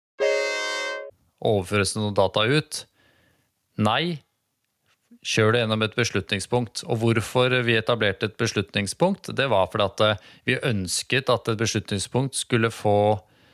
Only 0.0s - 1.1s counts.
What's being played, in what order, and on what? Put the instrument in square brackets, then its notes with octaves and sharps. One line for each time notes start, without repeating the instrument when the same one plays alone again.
[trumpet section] D#4 F#4 C5 [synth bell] G#4 C#5 D#5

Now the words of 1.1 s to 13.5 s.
Overføres det noen data ut? Nei. Kjør det gjennom et beslutningspunkt. Og hvorfor vi etablerte et beslutningspunkt, det var fordi at eh, vi ønsket at et beslutningspunkt skulle få